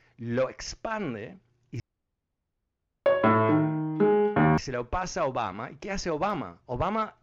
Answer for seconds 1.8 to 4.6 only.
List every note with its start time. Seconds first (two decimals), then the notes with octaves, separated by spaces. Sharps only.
3.06 C#5
3.23 A2
3.49 D#3
4.00 G#3
4.36 D#2